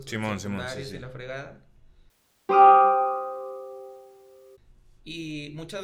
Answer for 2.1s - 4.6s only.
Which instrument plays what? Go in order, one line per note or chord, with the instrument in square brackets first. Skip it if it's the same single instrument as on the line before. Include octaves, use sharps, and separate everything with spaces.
[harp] G4 C5 D6 D#6 F6